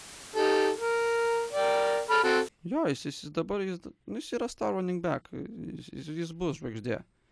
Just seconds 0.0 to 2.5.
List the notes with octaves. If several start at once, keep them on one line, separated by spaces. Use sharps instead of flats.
D#4 G4 A4
A#4
A#4 D5 G5
A4 B5 F6
C4 F#4 A4